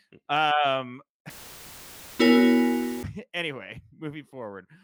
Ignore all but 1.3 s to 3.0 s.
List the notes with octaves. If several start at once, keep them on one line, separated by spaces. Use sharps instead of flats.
B3 E4 F#4 A#4 C#5 G#5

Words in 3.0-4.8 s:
Anyway, moving forward,